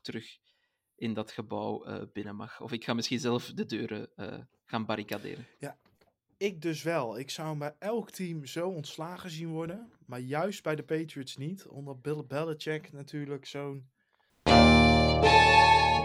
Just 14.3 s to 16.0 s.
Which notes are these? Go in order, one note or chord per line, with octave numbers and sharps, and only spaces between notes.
D#2 A#2 D5
A4 C#5 G#5 A5